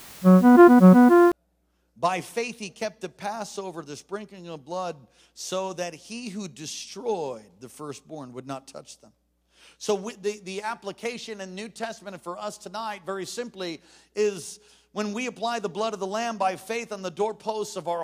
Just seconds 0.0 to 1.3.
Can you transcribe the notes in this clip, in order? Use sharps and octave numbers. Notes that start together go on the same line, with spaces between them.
F#3
B3
F4
B3
F#3
B3
F4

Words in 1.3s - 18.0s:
By faith, he kept the Passover, the sprinkling of blood, so that he who destroyed the firstborn would not touch them. So the, the application in New Testament for us tonight, very simply, is when we apply the blood of the Lamb by faith on the doorposts of our